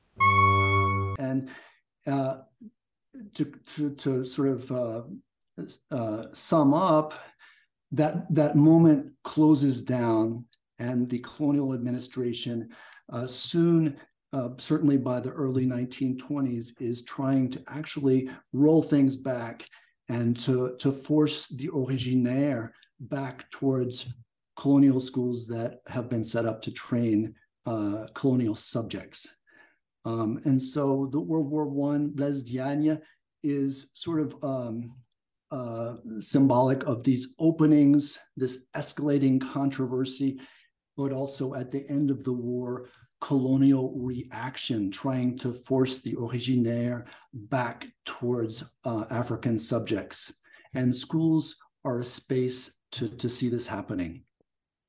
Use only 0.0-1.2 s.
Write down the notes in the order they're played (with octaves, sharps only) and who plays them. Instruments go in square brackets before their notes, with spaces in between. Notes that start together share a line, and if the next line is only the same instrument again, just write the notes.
[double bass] G2 [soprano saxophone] C#6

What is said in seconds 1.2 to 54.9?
And uh, to, to, to sort of uh, uh, sum up, that, that moment closes down, and the colonial administration uh, soon, uh, certainly by the early 1920s, is trying to actually roll things back and to, to force the originaire back towards colonial schools that have been set up to train uh, colonial subjects. Um, and so the World War Blaise Diagne is sort of um, uh, symbolic of these openings, this escalating controversy, but also at the end of the war, colonial reaction, trying to force the originaire back towards uh, African subjects. And schools are a space to, to see this happening.